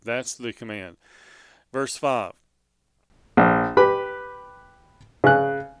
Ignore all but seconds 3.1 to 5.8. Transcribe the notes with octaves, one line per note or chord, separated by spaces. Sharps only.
A#1
G4 B4 B5
C#3 F#6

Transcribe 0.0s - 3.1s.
That's the command. Verse 5